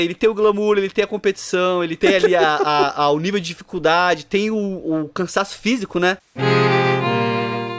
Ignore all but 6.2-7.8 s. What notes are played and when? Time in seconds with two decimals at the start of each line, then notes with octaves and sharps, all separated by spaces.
6.38 C3 F3 G#3 G#4
6.70 G4
7.02 A#2 G3 A#3 F4